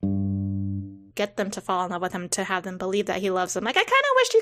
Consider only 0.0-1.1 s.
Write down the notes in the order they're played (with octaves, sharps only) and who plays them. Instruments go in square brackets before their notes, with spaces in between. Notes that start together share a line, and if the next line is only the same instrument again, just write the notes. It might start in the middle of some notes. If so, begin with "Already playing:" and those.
[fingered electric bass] G2